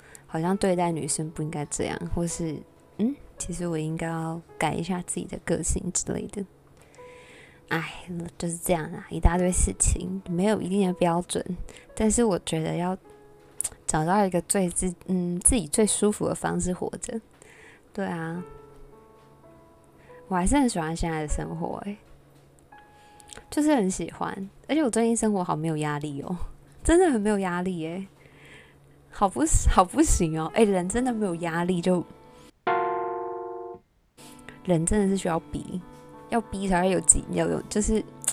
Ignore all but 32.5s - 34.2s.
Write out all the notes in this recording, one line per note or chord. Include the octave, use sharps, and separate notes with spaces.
F4 F#4 A#4 F5 A5 C6